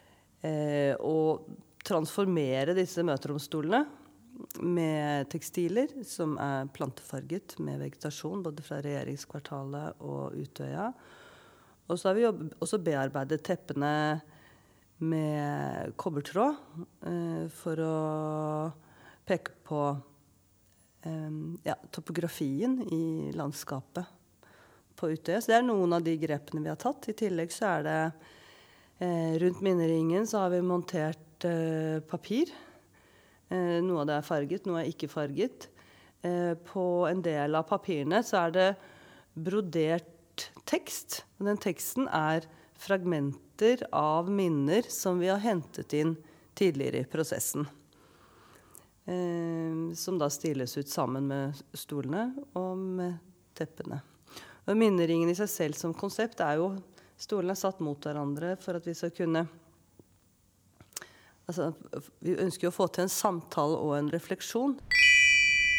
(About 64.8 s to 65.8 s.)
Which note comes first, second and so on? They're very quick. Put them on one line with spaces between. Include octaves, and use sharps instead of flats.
B6 D7 D#7 F#7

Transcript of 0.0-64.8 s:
eh, å transformere disse møteromstolene med tekstiler som er plantefarget med vegetasjon både fra regjeringskvartalet og Utøya. Og så har vi også bearbeidet teppene med kobbertråd eh, for å peke på eh, ja, topografien i landskapet på Utøya. Så det er noen av de grepene vi har tatt. I tillegg så er det eh, rundt minneringen så har vi montert papir. Eh, noe av det er farget, noe er ikke farget. Eh, på en del av papirene så er det brodert tekst. Og den teksten er fragmenter av minner som vi har hentet inn tidligere i prosessen. Eh, som da stilles ut sammen med stolene og med teppene. Og Minneringen i seg selv som konsept er jo Stolene er satt mot hverandre for at vi skal kunne altså, Vi ønsker jo å få til en samtale og en refleksjon.